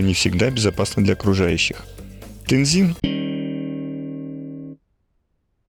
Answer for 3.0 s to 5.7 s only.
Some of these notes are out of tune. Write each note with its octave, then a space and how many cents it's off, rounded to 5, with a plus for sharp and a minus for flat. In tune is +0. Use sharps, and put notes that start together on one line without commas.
D#3 +0 G3 +0 C#4 -35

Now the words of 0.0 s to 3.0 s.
не всегда безопасны для окружающих. Тензин,